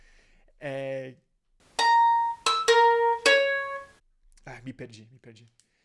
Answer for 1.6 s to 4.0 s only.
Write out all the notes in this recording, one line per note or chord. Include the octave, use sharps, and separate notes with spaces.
A#5
E6
A#4
C#5